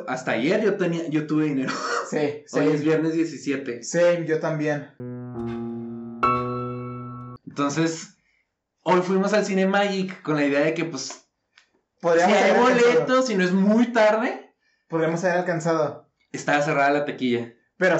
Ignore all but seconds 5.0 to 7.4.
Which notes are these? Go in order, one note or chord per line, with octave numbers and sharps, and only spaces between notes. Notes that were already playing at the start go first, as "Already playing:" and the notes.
Already playing: B2
A#2
B2 C#6 E6